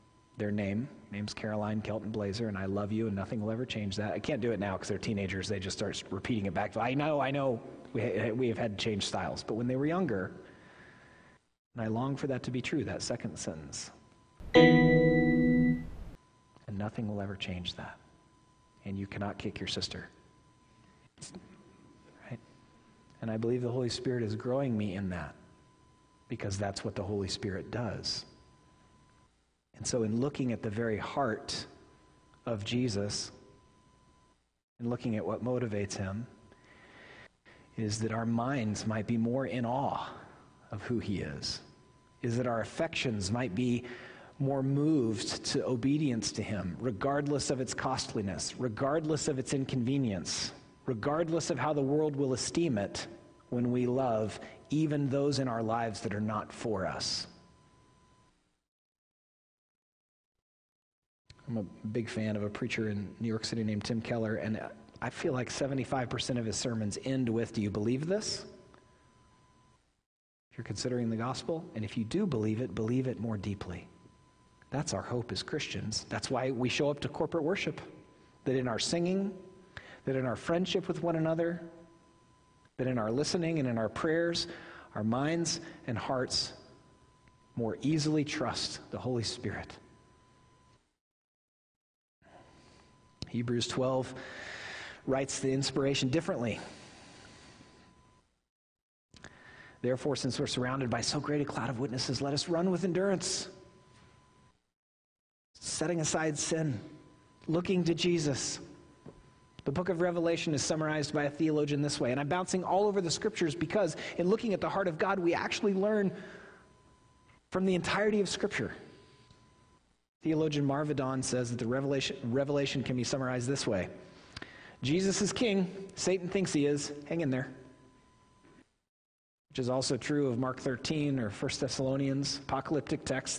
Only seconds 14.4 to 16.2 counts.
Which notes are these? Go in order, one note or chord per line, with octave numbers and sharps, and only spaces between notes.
D#3 E3 B3 B6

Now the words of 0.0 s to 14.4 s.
their name. Name's Caroline Kelton Blazer, and I love you, and nothing will ever change that. I can't do it now because they're teenagers. They just start repeating it back. I know, I know. We, we have had to change styles. But when they were younger, and I long for that to be true, that second sentence.